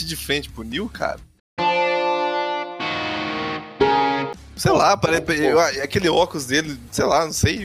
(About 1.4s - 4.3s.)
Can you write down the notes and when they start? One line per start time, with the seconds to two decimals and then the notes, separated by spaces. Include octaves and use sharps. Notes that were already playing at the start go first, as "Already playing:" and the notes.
1.58 F3 D4
2.80 D#3 F#4
3.81 C#3 C#4 G#4 A#4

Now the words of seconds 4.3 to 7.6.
Sei lá, pare- eu- aquele óculos dele, sei lá, não sei.